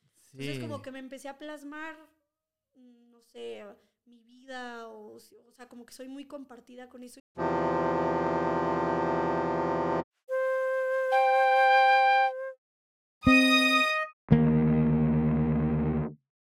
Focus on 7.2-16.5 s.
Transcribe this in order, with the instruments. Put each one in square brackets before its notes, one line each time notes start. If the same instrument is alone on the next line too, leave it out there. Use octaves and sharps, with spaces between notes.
[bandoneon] E2 C3 F3
[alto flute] C5
[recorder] G5
[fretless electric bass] C4 [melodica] D#5 [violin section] D#6
[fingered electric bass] D2 D#3 A#3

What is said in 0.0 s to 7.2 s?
Entonces como que me empecé a plasmar, mm, no sé, mi vida o, o sea, como que soy muy compartida con eso.